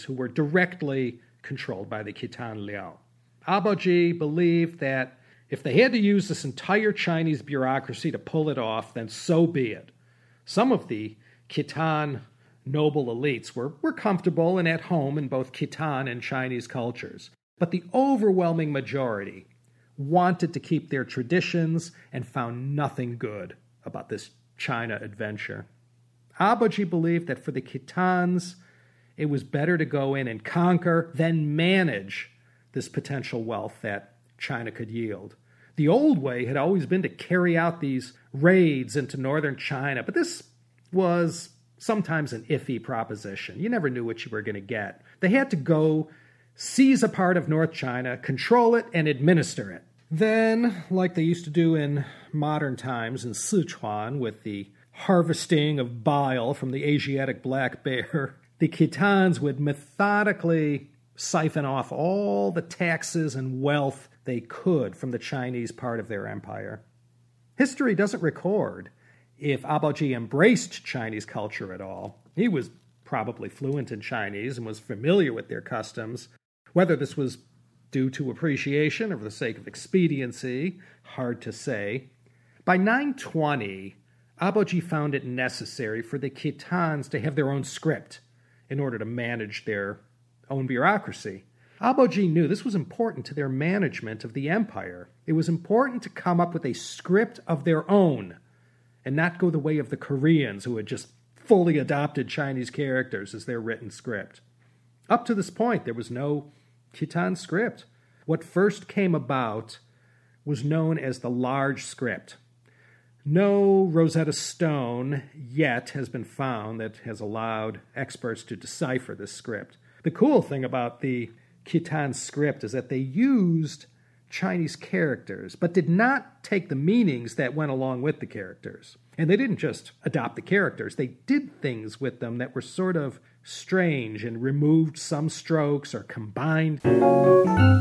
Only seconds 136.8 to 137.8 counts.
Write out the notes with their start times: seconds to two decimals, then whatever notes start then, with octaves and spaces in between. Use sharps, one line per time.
136.84 A#2 C#3 F#3
137.01 C#5 F5 G#5
137.24 F#4 C#5
137.44 E3 F#3 A4
137.57 G2 C4 F#5 E6 F6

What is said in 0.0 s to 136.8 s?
who were directly controlled by the Khitan Liao. Abaoji believed that if they had to use this entire Chinese bureaucracy to pull it off, then so be it. Some of the Khitan noble elites were, were comfortable and at home in both Khitan and Chinese cultures, but the overwhelming majority wanted to keep their traditions and found nothing good about this China adventure. Abaoji believed that for the Khitans, it was better to go in and conquer than manage this potential wealth that China could yield. The old way had always been to carry out these raids into northern China, but this was sometimes an iffy proposition. You never knew what you were going to get. They had to go seize a part of North China, control it, and administer it. Then, like they used to do in modern times in Sichuan with the harvesting of bile from the Asiatic black bear, the Khitans would methodically siphon off all the taxes and wealth they could from the Chinese part of their empire. History doesn't record if Abaoji embraced Chinese culture at all. He was probably fluent in Chinese and was familiar with their customs. Whether this was due to appreciation or for the sake of expediency, hard to say. By 920, Abaoji found it necessary for the Khitans to have their own script in order to manage their own bureaucracy. Abaoji knew this was important to their management of the empire. It was important to come up with a script of their own and not go the way of the Koreans who had just fully adopted Chinese characters as their written script. Up to this point, there was no Khitan script. what first came about was known as the large script. No Rosetta Stone yet has been found that has allowed experts to decipher this script. The cool thing about the Khitan script is that they used Chinese characters, but did not take the meanings that went along with the characters. And they didn't just adopt the characters, they did things with them that were sort of strange and removed some strokes or combined